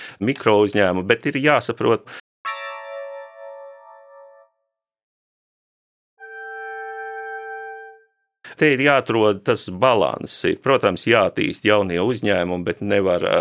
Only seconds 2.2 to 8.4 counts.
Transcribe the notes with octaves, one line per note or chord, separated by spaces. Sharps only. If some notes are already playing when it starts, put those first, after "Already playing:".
C#5 E5 A5 A#5 D6 A6
A4 G5